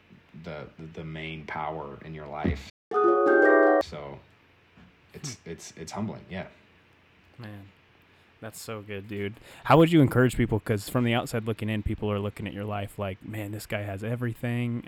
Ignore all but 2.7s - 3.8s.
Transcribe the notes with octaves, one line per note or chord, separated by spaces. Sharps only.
G#4 F#5 D#6 F#6
F4 C#5
D#4 G4 G#4 G5 G6
B4 C#5 E5 D6 A#6
C#5 F#5